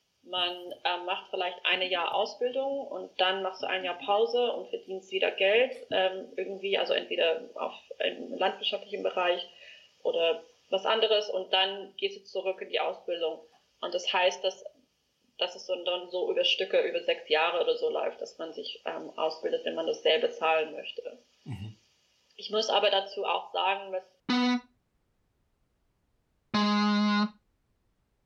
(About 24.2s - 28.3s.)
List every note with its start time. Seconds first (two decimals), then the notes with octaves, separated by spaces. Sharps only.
24.30 B3
26.54 G#3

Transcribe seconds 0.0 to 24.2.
man äh, macht vielleicht eine Jahr Ausbildung und dann machst du ein Jahr Pause und verdienst wieder Geld, ähm, irgendwie, also entweder auf im landwirtschaftlichen Bereich oder was anderes und dann gehst du zurück in die Ausbildung. Und das heißt, dass, dass es dann so über Stücke, über sechs Jahre oder so läuft, dass man sich ähm, ausbildet, wenn man das selber zahlen möchte. Mhm. Ich muss aber dazu auch sagen, was,